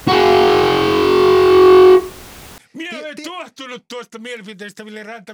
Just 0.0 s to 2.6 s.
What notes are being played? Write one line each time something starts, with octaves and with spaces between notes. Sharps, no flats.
F#4 G#4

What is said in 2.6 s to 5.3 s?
Minä olen ti- tuohtunut tuosta mielipiteestä, Ville Ranta.